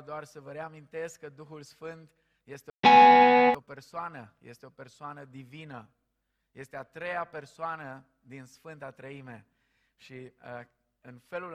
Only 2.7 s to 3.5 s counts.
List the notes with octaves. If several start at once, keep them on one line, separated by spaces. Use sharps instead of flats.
B3 G#5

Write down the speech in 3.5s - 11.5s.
o persoană, este o persoană divină, este a treia persoană din Sfânta Treime. Și uh, în felul